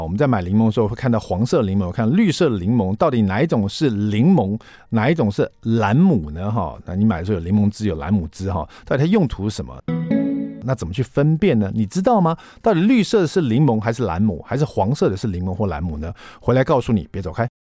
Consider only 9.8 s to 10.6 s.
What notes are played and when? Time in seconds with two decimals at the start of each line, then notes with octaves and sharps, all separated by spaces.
9.88 E3 B3
10.11 A3 C#4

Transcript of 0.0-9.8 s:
我们在买柠檬的时候会看到黄色柠檬，看绿色柠檬，到底哪一种是柠檬，哪一种是蓝姆呢？哈，那你买的时候有柠檬汁，有蓝姆汁哈，到底它用途是什么？